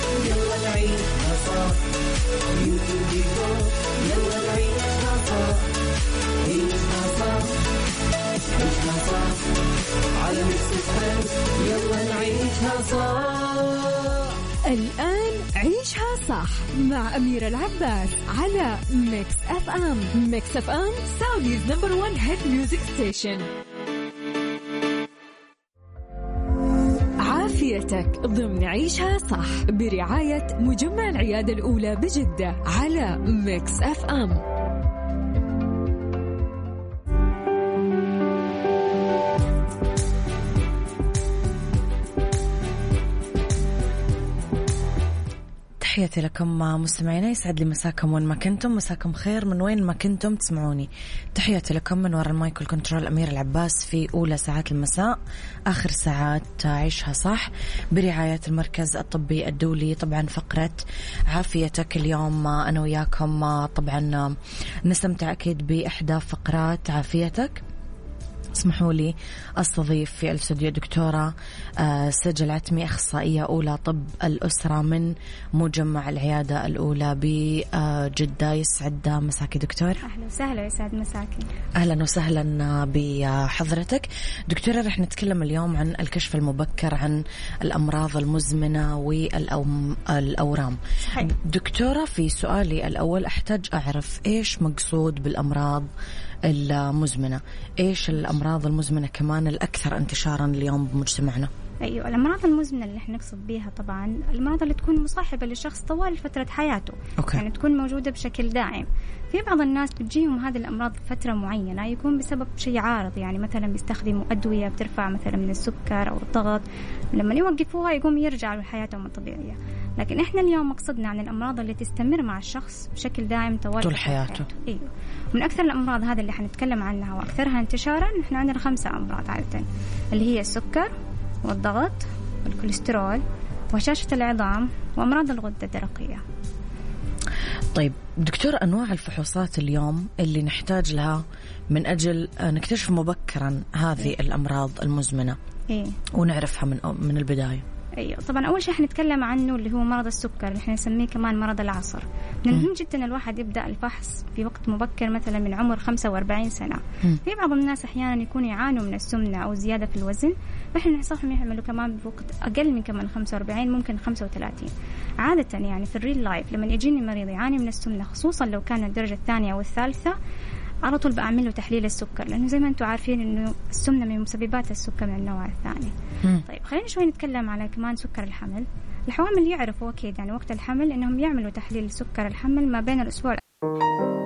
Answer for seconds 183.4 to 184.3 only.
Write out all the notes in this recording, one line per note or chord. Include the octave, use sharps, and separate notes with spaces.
D#3
A#5
G3 C4